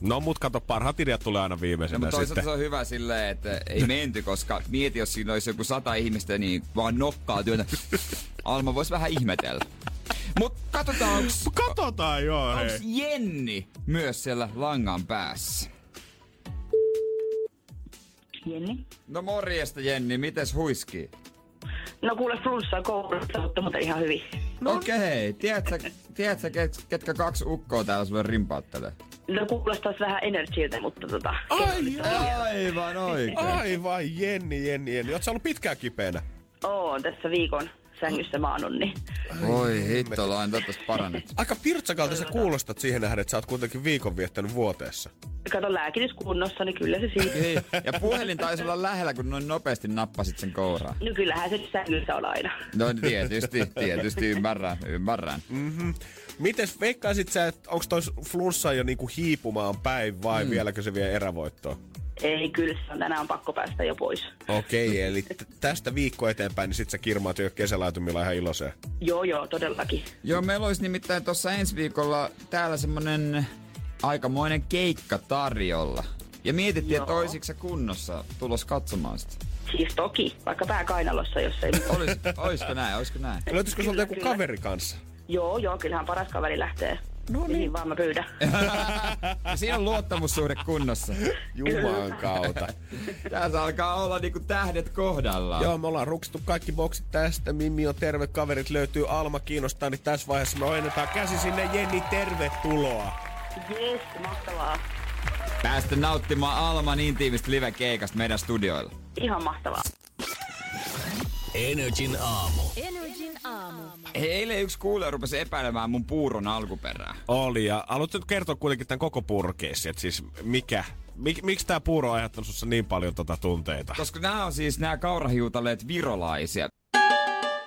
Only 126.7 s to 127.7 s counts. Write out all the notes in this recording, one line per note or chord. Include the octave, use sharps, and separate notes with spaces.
G4 G#5
D5
G4
D5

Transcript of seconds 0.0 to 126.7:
No mut kato, parhaat ideat tulee aina No, viimeisenä mutta toisaalta sitten. se on hyvä silleen, että ei menty, koska mieti, jos siinä olisi joku sata ihmistä, niin vaan nokkaa työtä. Alma voisi vähän ihmetellä. Mutta katsotaan, onks, Katsotaan joo, hei. onks Jenni myös siellä langan päässä. Jenni. No morjesta Jenni, mites huiskii? No kuule flunssaa koulusta, mutta muuten ihan hyvin. No. Okei, okay. tiedätkö, tiedätkö ket, ketkä kaksi ukkoa täällä sulle rimpauttelee? No kuulostaisi vähän energiiltä, mutta tota... Ai, Aivan oikein. Aivan, Jenni, Jenni, Jenni. Sä ollut pitkään kipeänä? Oon tässä viikon sängyssä maannut, niin... Oi hitto, lain toivottavasti parannet. Aika pirtsakalta sä kuulostat siihen nähden, että sä oot kuitenkin viikon viettänyt vuoteessa. Kato lääkitys kunnossa, niin kyllä se siitä. Ei, Ja puhelin taisi olla lähellä, kun noin nopeasti nappasit sen kouraan. No kyllähän se sängyssä on aina. No tietysti, tietysti ymmärrän, ymmärrän. Mites veikkaisit sä, että onko toi flunssa jo niinku hiipumaan päin vai mm. vieläkö se vie erävoittoa? Ei, kyllä se on, tänään on pakko päästä jo pois. Okei, okay, eli t- tästä viikko eteenpäin, niin sit sä kirmaat jo kesälaitumilla ihan iloiseen. Joo, joo, todellakin. Joo, meillä olisi nimittäin tuossa ensi viikolla täällä semmonen aikamoinen keikka tarjolla. Ja mietittiin, että olisiko kunnossa tulos katsomaan sitä. Siis toki, vaikka pää kainalossa, jos ei... Olis, olisiko näin, olisiko näin? Löytyisikö sulta joku kyllä. kaveri kanssa? Joo, joo, kyllähän paras kaveri lähtee No niin. Mihin vaan mä pyydän. Ja siinä on luottamussuhde kunnossa. Jumalan kautta. Tässä alkaa olla niinku tähdet kohdallaan. Joo, me ollaan ruksittu kaikki boksit tästä. Mimmi on terve, kaverit löytyy. Alma kiinnostaa, niin tässä vaiheessa me ojennetaan käsi sinne. Jenni, tervetuloa. Jes, mahtavaa. Päästä nauttimaan Alman intiimistä live-keikasta meidän studioilla. Ihan mahtavaa. Energin aamu. Hei, eilen yksi kuulija rupesi epäilemään mun puuron alkuperää. Oli, ja haluatko nyt kertoa kuitenkin tämän koko purkeessi, että siis mikä, mik, miksi tämä puuro on aiheuttanut sussa niin paljon tota tunteita? Koska nämä on siis nämä kaurahiutaleet virolaisia.